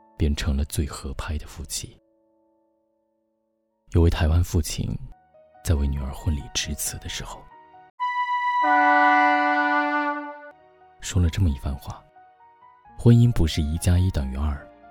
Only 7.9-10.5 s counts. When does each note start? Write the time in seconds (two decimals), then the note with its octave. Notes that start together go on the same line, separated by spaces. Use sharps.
8.00 B5
8.65 D4 F#5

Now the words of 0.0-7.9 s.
变成了最合拍的夫妻。有位台湾父亲，在为女儿婚礼致辞的时候，